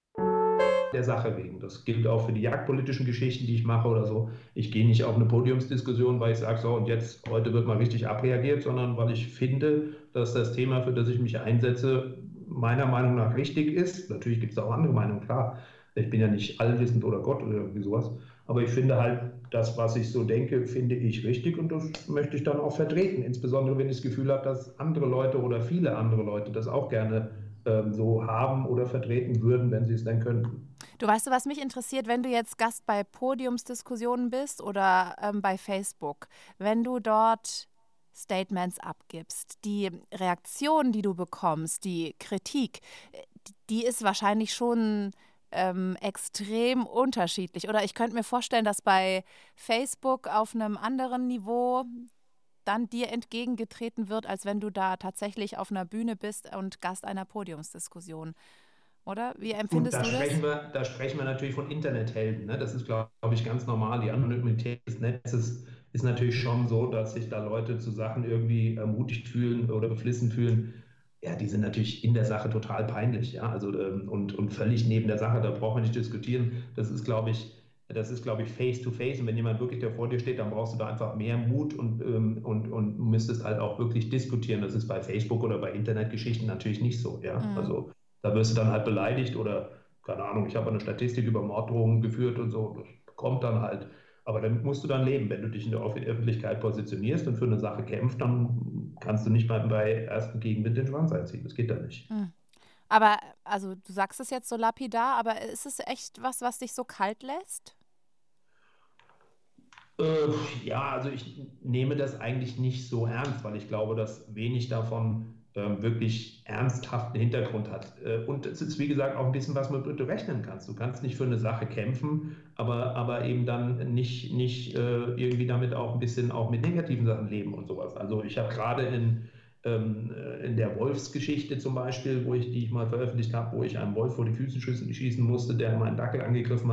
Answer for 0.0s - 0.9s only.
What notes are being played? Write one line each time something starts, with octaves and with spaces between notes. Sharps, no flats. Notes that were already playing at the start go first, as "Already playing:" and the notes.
F#3 A4
C5 C#5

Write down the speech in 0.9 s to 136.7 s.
der Sache wegen. Das gilt auch für die jagdpolitischen Geschichten, die ich mache oder so. Ich gehe nicht auf eine Podiumsdiskussion, weil ich sage, so und jetzt heute wird mal richtig abreagiert, sondern weil ich finde, dass das Thema, für das ich mich einsetze, meiner Meinung nach richtig ist. Natürlich gibt es auch andere Meinungen, klar. Ich bin ja nicht allwissend oder Gott oder irgendwie sowas. Aber ich finde halt, das, was ich so denke, finde ich richtig und das möchte ich dann auch vertreten. Insbesondere, wenn ich das Gefühl habe, dass andere Leute oder viele andere Leute das auch gerne ähm, so haben oder vertreten würden, wenn sie es denn könnten. Du weißt was mich interessiert, wenn du jetzt Gast bei Podiumsdiskussionen bist oder ähm, bei Facebook, wenn du dort Statements abgibst, die Reaktion, die du bekommst, die Kritik, die ist wahrscheinlich schon ähm, extrem unterschiedlich. Oder ich könnte mir vorstellen, dass bei Facebook auf einem anderen Niveau dann dir entgegengetreten wird, als wenn du da tatsächlich auf einer Bühne bist und Gast einer Podiumsdiskussion. Oder? Wie empfindest da du sprechen das? Wir, da sprechen wir natürlich von Internethelden. Ne? Das ist, glaube ich, ganz normal. Die Anonymität des Netzes ist natürlich schon so, dass sich da Leute zu Sachen irgendwie ermutigt fühlen oder beflissen fühlen, ja, die sind natürlich in der Sache total peinlich, ja, also ähm, und, und völlig neben der Sache, da braucht man nicht diskutieren. Das ist, glaube ich, das ist, glaube ich, face to face. Und wenn jemand wirklich da vor dir steht, dann brauchst du da einfach mehr Mut und, ähm, und, und müsstest halt auch wirklich diskutieren. Das ist bei Facebook oder bei Internetgeschichten natürlich nicht so, ja. Mhm. Also da wirst du dann halt beleidigt oder, keine Ahnung, ich habe eine Statistik über Morddrohungen geführt und so, das kommt dann halt. Aber damit musst du dann leben. Wenn du dich in der Öffentlichkeit positionierst und für eine Sache kämpfst, dann kannst du nicht mal bei ersten Gegenwind den Schwanz einziehen. Das geht dann nicht. Hm. Aber, also du sagst es jetzt so lapidar, aber ist es echt was, was dich so kalt lässt? Äh, ja, also ich nehme das eigentlich nicht so ernst, weil ich glaube, dass wenig davon wirklich ernsthaften Hintergrund hat. Äh, und es ist, wie gesagt, auch ein bisschen, was man du rechnen kannst. Du kannst nicht für eine Sache kämpfen, aber, aber eben dann nicht, nicht äh, irgendwie damit auch ein bisschen auch mit negativen Sachen leben und sowas. Also ich habe gerade in, ähm, in der Wolfsgeschichte zum Beispiel, wo ich, die ich mal veröffentlicht habe, wo ich einem Wolf vor die Füße schießen musste, der meinen Dackel angegriffen